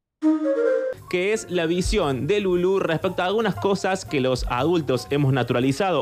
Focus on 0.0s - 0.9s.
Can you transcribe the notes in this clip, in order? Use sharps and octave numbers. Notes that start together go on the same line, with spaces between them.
D#4
C#5
A#4
C5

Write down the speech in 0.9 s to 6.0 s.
que es la visión de Lulu respecto a algunas cosas que los adultos hemos naturalizado